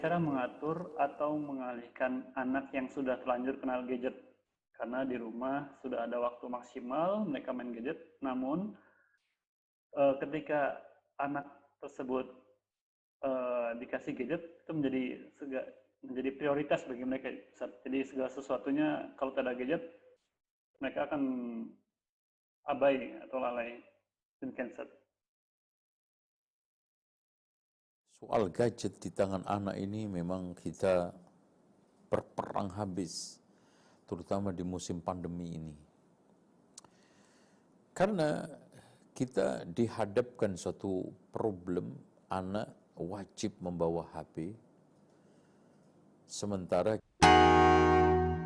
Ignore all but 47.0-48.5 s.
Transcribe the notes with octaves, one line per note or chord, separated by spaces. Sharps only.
E2 D#3 F#4 G#4 F#5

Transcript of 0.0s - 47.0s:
cara mengatur atau mengalihkan anak yang sudah terlanjur kenal gadget? Karena di rumah sudah ada waktu maksimal mereka main gadget, namun eh, ketika anak tersebut eh, dikasih gadget itu menjadi sega- menjadi prioritas bagi mereka. Jadi segala sesuatunya kalau tidak ada gadget mereka akan abai atau lalai demikian Ustaz. Soal gadget di tangan anak ini memang kita berperang habis, terutama di musim pandemi ini. Karena kita dihadapkan suatu problem anak wajib membawa HP, sementara